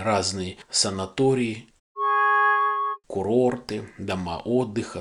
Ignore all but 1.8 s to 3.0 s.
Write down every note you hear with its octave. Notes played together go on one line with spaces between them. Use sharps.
G#4 C#6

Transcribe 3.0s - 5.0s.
курорты, дома отдыха.